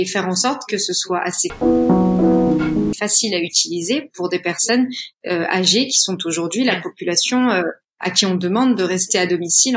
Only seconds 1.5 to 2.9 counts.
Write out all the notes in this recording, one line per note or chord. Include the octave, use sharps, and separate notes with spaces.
B3 E4
F#3
B3 E4
D#3
G#3